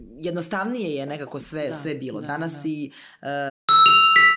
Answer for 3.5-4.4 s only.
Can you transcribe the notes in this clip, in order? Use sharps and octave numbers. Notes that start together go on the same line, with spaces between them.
E6
F7
B6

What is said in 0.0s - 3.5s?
jednostavnije je nekako sve, da, sve bilo. Da, Danas da. i e,